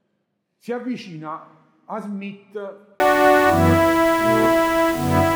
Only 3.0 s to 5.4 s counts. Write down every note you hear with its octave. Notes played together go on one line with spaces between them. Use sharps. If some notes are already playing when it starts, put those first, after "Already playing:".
Already playing: D4 F#4
F#2 E3 B3 E4
B2 A3
F#2 D3 B3 E4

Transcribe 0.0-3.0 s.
si avvicina a Smith